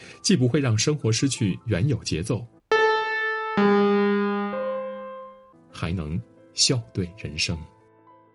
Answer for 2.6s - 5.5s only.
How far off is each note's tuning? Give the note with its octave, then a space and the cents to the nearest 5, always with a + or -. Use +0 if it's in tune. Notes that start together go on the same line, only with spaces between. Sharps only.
A4 -10
G#3 -45
C5 +5